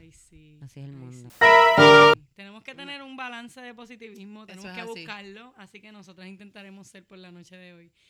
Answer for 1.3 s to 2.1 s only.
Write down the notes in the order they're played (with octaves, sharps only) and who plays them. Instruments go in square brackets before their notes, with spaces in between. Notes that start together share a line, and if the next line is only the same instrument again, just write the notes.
[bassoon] A#4 [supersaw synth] E5 B5 [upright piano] A#6 D7
[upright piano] D3 [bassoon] G3 [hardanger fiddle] A#4 [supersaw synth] D6 F6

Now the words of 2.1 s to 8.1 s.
sí. Tenemos que tener un balance de positivismo, tenemos es que. Buscarlo, así que nosotros intentaremos ser por la noche de hoy.